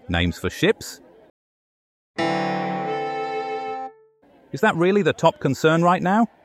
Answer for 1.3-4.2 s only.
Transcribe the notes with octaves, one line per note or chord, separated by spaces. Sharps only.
D3 E3 F#3 C4
A4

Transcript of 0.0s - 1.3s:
Names for ships?